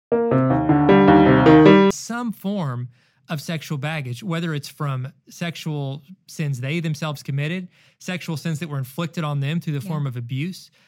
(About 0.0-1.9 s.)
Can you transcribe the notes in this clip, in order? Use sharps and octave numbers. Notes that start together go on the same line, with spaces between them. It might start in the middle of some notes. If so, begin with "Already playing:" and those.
A#3
C3
D#2
D3
G3
D#2
C3
D#3
G3